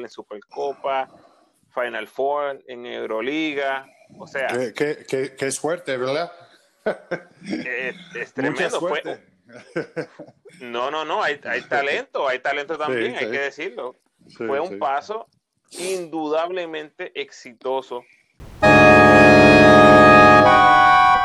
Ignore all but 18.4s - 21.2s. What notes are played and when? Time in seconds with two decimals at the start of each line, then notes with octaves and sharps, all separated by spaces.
18.63 D2 G#2 D#5 G#5 D#6
20.45 F#5 G5 B5 C#6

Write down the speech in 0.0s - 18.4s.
en Supercopa, Final Four en Euroliga. O sea. Qué, qué, qué, suerte, ¿verdad? Es, tremendo. no, no, no, hay, hay, talento, hay talento también, hay que decirlo. Fue un paso indudablemente exitoso